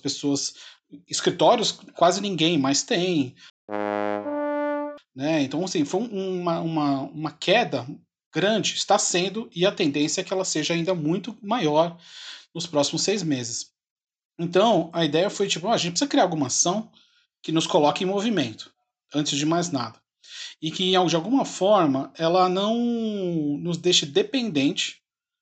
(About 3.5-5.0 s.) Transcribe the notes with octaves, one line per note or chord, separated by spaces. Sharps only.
G#2
D4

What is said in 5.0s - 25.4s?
Né? Então, assim, foi uma, uma, uma queda grande, está sendo, e a tendência é que ela seja ainda muito maior nos próximos seis meses. Então, a ideia foi tipo, a gente precisa criar alguma ação que nos coloque em movimento, antes de mais nada. E que, de alguma forma, ela não nos deixe dependente